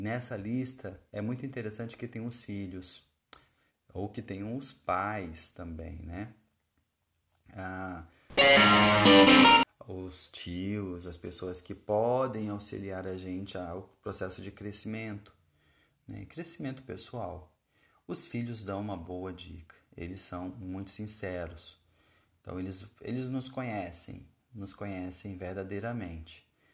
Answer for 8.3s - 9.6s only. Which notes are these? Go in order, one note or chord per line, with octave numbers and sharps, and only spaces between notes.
C#5 F5
G#2
D4 B4
D3 C4
A#4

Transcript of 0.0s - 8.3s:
nessa lista é muito interessante que tem os filhos, ou que tem os pais também, né? Ah,